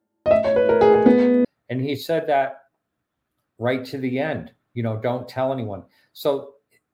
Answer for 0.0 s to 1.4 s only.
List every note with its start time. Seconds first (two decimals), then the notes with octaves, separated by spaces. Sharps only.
0.26 D#5
0.31 E5
0.44 C#5
0.56 B4
0.69 A#4
0.81 G#4
0.94 G#4
1.06 B3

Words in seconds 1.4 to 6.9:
and he said that right to the end, you know, don't tell anyone. So,